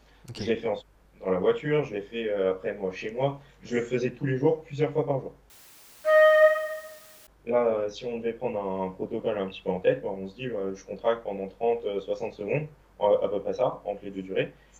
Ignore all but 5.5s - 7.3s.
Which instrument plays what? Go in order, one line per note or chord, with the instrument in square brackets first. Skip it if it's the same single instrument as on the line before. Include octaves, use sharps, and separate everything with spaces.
[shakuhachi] D#5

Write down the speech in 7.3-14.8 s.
Là, euh, si on devait prendre un protocole un petit peu en tête, bah, on se dit, euh, je contracte pendant 30, euh, 60 secondes, euh, à peu près ça, entre les deux durées.